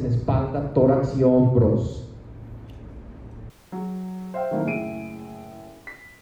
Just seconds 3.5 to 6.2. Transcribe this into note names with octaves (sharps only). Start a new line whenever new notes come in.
F#3 G#4
C5 E5 F5 G5
D#3 F#3 A3 A#3 C4 E4
F#1 A2 G#4 E5 D7 D#7
B6